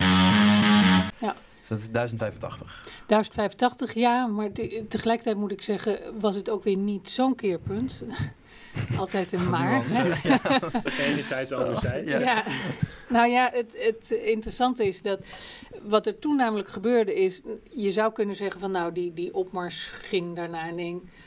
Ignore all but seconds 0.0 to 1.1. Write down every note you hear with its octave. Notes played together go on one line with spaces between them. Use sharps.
F#2
G#2
G#2
F#2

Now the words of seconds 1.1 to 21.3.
Ja. Dus dat is 1085. 1085 jaar, maar te- tegelijkertijd moet ik zeggen, was het ook weer niet zo'n keerpunt. Altijd een maar. hè? Enerzijds, anderzijds. Ja. Ja. nou ja, het, het interessante is dat wat er toen namelijk gebeurde is, je zou kunnen zeggen van nou die, die opmars ging daarna in één